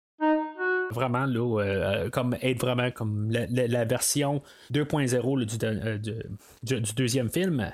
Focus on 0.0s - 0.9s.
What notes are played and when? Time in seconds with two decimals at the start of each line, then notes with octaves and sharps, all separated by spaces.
0.21 D#4
0.57 F#4